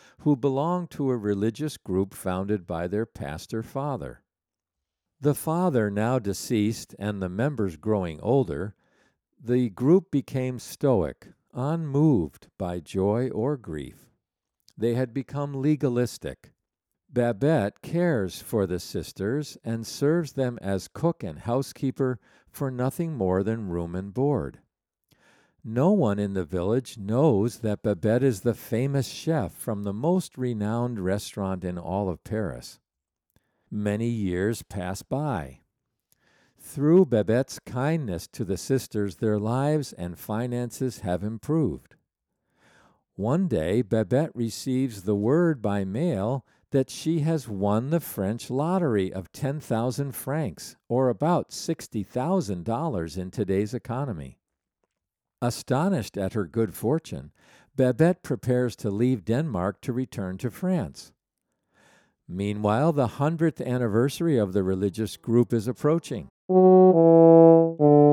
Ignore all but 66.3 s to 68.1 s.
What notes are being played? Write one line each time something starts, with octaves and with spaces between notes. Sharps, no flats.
F#3
E3
D3